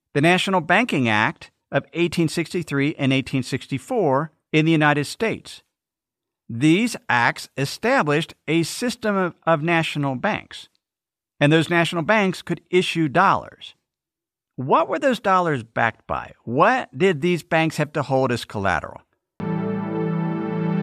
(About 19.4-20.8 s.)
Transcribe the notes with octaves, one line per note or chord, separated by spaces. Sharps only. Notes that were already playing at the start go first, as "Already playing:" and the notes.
Already playing: A2 E3 G3 A4
A4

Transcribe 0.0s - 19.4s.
the National Banking Act of 1863 and 1864 in the United States. These acts established a system of, of, national banks, and those national banks could issue dollars. what were those dollars backed by? What did these banks have to hold as collateral?